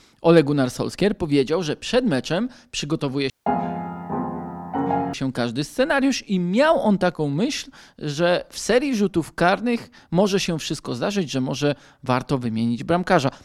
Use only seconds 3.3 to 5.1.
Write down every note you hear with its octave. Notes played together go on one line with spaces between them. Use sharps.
F2 F3 G#3 B3 F5 G#5
F2 F3 G#3 B3
F#2 C#3 F3 A#3 F#5 A#5
F5 G#5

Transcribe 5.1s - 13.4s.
się każdy scenariusz i miał on taką myśl, że w serii rzutów karnych może się wszystko zdarzyć, że może warto wymienić bramkarza.